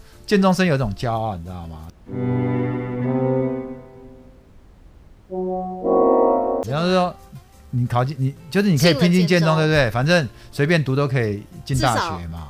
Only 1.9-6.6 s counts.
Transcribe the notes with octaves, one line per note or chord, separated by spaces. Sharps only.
G2 B2
C3 B3
F#3
A#3 C4 C#4 D#4 E4 F#4